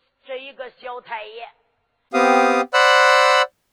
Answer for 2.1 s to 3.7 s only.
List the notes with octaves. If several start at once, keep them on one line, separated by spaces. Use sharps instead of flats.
B3 C4 G4 F5 D#6
C5 D5 F#5 B5 E6 F#6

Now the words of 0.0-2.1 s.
这一个小太爷。